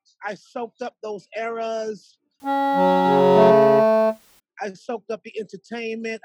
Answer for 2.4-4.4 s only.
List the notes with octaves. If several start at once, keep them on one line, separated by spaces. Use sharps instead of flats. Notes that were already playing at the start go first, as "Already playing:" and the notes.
C#4
F#3
C#3
A3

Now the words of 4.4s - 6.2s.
I soaked up the entertainment.